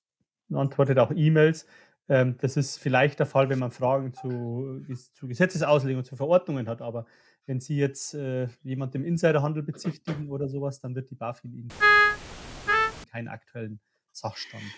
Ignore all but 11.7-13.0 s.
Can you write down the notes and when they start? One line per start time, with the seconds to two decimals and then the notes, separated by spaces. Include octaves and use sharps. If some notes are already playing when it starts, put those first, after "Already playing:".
11.82 G#4
12.68 G#4
12.72 A4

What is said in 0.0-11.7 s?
antwortet auch E-Mails. Ähm, das ist vielleicht der Fall, wenn man Fragen zu, zu Gesetzesauslegung, zu Verordnungen hat, aber wenn Sie jetzt äh, jemand im Insiderhandel bezichtigen oder sowas, dann wird die BaFin Ihnen